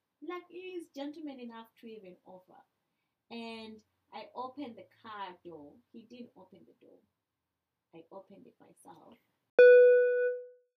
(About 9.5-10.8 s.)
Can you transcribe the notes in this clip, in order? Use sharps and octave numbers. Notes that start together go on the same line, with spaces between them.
B4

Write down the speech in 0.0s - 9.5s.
Like, he's gentleman enough to even offer. And I opened the car door. He didn't open the door. I opened it myself.